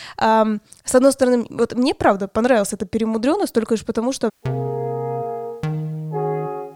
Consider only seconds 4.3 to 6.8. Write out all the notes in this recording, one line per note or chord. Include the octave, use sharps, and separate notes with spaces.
C3 A#3 G#4
D#3
C#4 F#4 G#4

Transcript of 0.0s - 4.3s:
эм, с одной стороны, вот мне, правда, понравилось понравилась эта перемудренность только лишь потому, что,